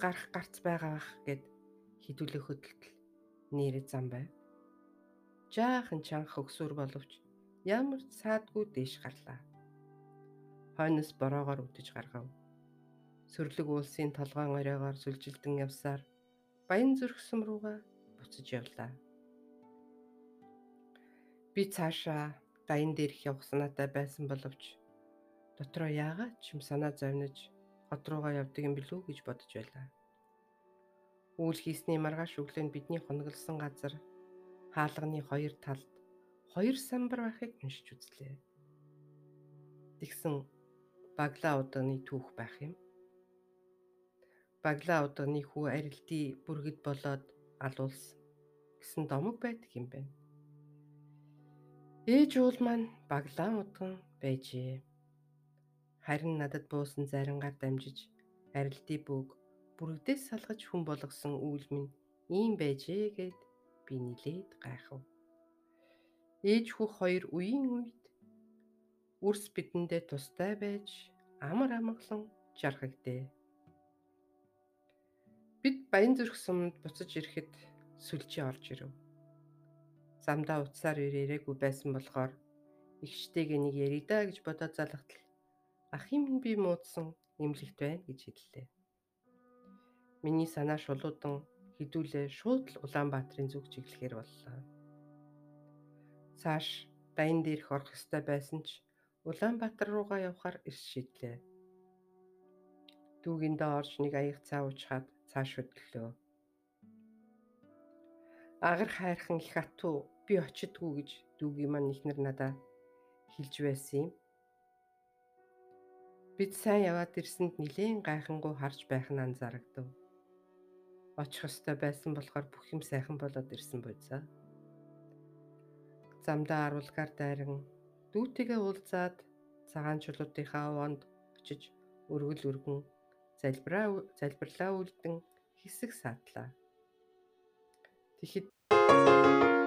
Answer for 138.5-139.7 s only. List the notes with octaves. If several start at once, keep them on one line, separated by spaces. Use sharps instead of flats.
F4 G#4 C5
C#3 A#4 C#5
F4 G#4 C5
C#4 G#4
F4 A#4